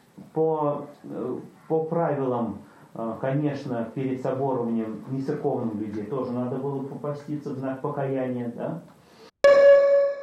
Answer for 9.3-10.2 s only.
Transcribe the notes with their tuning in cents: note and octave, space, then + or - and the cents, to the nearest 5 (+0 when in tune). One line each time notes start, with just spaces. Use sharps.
C#5 +20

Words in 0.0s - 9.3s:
По, э, по правилам, конечно, перед соборованием нецерковным людей тоже надо было попаститься в знак покаяния. Да?